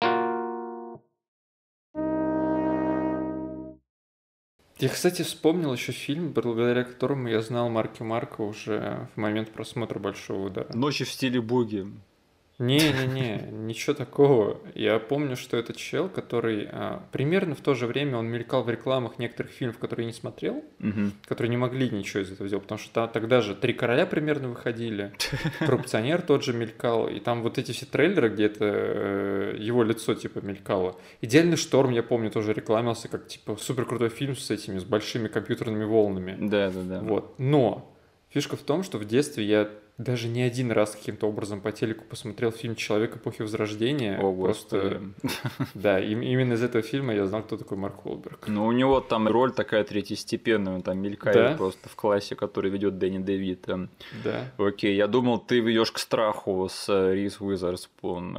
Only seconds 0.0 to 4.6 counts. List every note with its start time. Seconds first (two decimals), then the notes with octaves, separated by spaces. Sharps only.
0.02 A#3 F4 F#4
1.97 C2 D#4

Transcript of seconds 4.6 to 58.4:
Я, кстати, вспомнил еще фильм, благодаря которому я знал Марки Марка уже в момент просмотра «Большого удара». «Ночи в стиле буги». Не-не-не, ничего такого. Я помню, что этот чел, который а, примерно в то же время он мелькал в рекламах некоторых фильмов, которые я не смотрел, угу. которые не могли ничего из этого сделать, потому что тогда же «Три короля» примерно выходили, «Коррупционер» тот же мелькал, и там вот эти все трейлеры, где это э, его лицо типа мелькало. «Идеальный шторм», я помню, тоже рекламился как типа супер крутой фильм с этими, с большими компьютерными волнами. Да-да-да. Вот. Но фишка в том, что в детстве я даже не один раз каким-то образом по телеку посмотрел фильм «Человек эпохи Возрождения». О, Просто, да, именно из этого фильма я знал, кто такой Марк Уолберг. Ну, у него там роль такая третьестепенная, он там мелькает да? просто в классе, который ведет Дэнни Дэвид. Да. Окей, я думал, ты ведешь к страху с э, Рис Уизерспун.